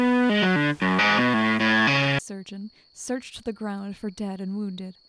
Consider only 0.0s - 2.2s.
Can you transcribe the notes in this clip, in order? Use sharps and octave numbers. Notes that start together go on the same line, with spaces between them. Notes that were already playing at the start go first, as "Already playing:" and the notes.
Already playing: B3
G#3
F#3
D3
F#2
G#2
B2
A2
A2
C#3